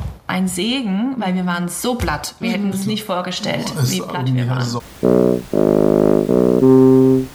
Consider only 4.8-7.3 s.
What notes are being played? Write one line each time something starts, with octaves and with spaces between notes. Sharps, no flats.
B1
G#1
B1
C3